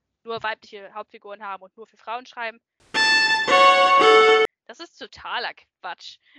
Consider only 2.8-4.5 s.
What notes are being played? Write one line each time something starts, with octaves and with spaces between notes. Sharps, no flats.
A5
C#5 F#5
A4 F#5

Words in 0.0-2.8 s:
nur weibliche Hauptfiguren haben und nur für Frauen schreiben.